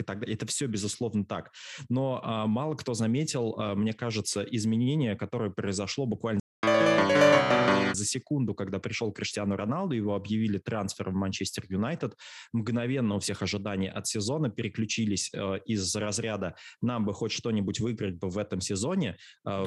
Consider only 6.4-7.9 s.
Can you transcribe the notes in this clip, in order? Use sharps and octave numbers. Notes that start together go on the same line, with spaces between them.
A2 D5
C#5
E3
D5
G2
C#5
D3
D5
C2 C#5
B2 D5
G2